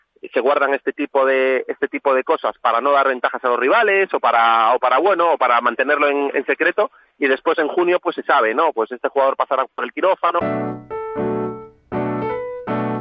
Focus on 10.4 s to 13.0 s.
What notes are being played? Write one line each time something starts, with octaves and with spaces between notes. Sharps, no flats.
B2 F#3 A3 D4 E5
A4
B2 F#3 A3 D4
B2 F#3 A3 D4 A4
A4
B4
B2 F#3 A3 D4 A4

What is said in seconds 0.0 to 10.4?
se guardan este tipo de este tipo de cosas para no dar ventajas a los rivales o para o para bueno o para mantenerlo en, secreto y después en junio pues se sabe no pues este jugador pasará por el quirófano